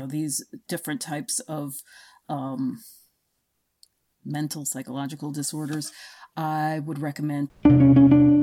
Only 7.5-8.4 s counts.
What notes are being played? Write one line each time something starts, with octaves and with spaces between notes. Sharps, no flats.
E2 C3 D4
C#4
C#4
D4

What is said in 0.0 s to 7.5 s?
know, these different types of um, mental, psychological disorders. I would recommend